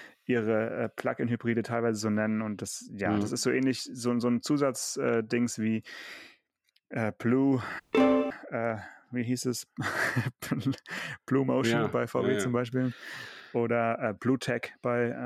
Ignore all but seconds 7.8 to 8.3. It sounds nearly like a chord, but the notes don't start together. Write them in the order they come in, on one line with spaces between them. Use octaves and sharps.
A4 C4 D5